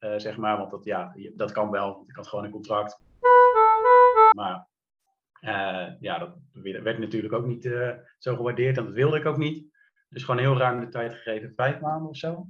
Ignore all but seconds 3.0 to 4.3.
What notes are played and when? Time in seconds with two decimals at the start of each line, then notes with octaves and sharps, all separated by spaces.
3.24 B4
3.54 A4
3.84 B4
4.14 A4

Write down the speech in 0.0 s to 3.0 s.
uh, zeg maar. Want dat, ja, dat kan wel, want ik had gewoon een contract.